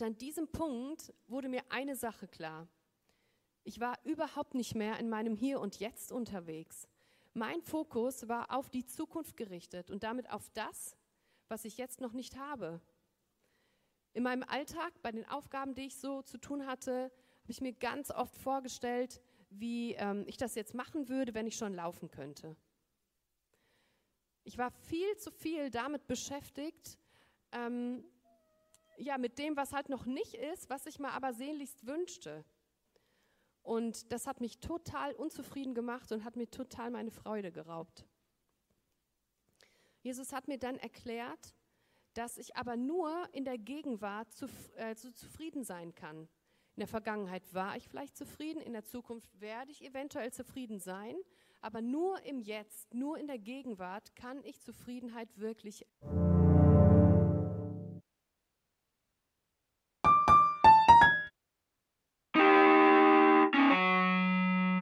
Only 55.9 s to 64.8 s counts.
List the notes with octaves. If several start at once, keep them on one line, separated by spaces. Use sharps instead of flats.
F2 G#2 D3
D6
D6
A5
A#5
G#6
D#4 G4
C#4 D#4
F#3 C#5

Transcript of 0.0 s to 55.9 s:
an diesem Punkt wurde mir eine Sache klar. Ich war überhaupt nicht mehr in meinem Hier und Jetzt unterwegs. Mein Fokus war auf die Zukunft gerichtet und damit auf das, was ich jetzt noch nicht habe. In meinem Alltag, bei den Aufgaben, die ich so zu tun hatte, habe ich mir ganz oft vorgestellt, wie ähm, ich das jetzt machen würde, wenn ich schon laufen könnte. Ich war viel zu viel damit beschäftigt, ähm, ja, mit dem, was halt noch nicht ist, was ich mir aber sehnlichst wünschte. Und das hat mich total unzufrieden gemacht und hat mir total meine Freude geraubt. Jesus hat mir dann erklärt, dass ich aber nur in der Gegenwart zu, äh, zu zufrieden sein kann. In der Vergangenheit war ich vielleicht zufrieden, in der Zukunft werde ich eventuell zufrieden sein, aber nur im Jetzt, nur in der Gegenwart kann ich Zufriedenheit wirklich